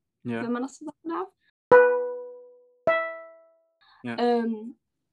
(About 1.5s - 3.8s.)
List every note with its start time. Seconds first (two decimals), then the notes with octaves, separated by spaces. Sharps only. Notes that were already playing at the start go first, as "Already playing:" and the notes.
1.72 B4
2.87 E5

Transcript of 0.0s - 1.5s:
ja. wenn man das so sagen darf.